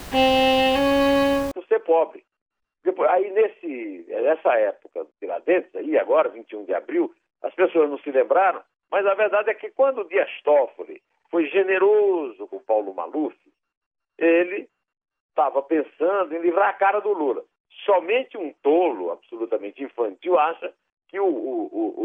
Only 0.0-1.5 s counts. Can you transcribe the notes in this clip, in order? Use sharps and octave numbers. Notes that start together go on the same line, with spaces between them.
C4
C#4